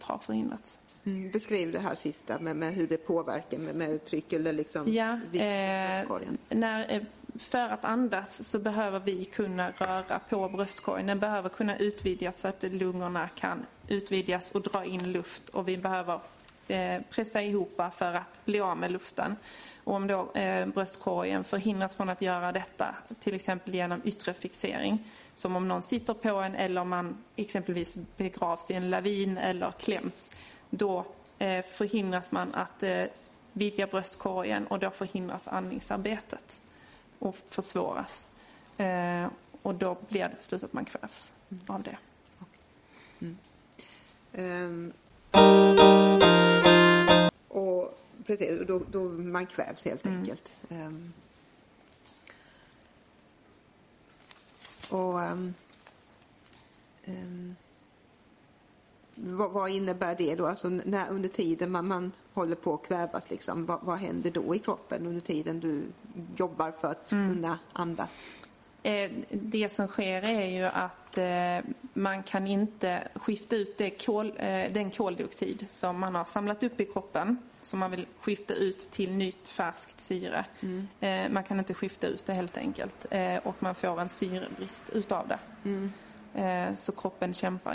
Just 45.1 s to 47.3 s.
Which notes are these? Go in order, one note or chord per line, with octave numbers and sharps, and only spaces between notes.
G3 D#4 G4 A#4
G3 D#4 A#4
F3 D#4 A#4 C5
F3 D#4 F4 C5
F3 D#4 C5